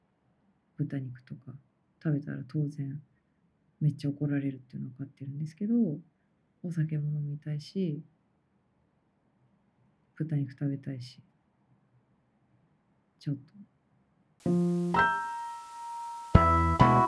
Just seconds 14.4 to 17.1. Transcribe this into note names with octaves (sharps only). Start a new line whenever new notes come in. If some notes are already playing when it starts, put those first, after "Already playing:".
F3
A#5 E6 G6
E2 E4 E5
D2 B2 G#3 E4 F#4 B5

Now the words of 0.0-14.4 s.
豚肉とか食べたら当然めっちゃ怒られるっていうのは分かってるんですけどお酒も飲みたいし豚肉食べたいしちょっと。